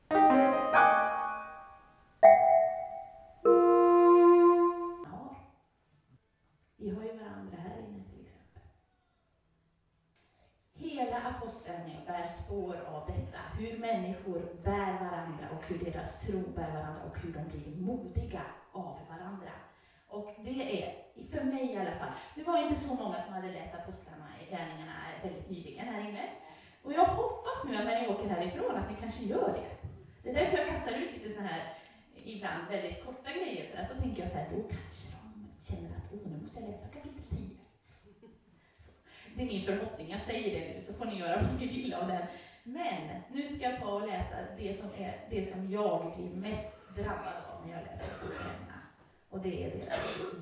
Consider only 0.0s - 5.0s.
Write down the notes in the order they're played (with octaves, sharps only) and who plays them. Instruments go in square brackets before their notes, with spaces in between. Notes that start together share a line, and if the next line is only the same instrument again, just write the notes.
[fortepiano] D#4 G4
C4 C#4
D#5
D#5 G5 G#5 C#6 D6 F#6
[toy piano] E5 F#5 G5
[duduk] F4 [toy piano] A#4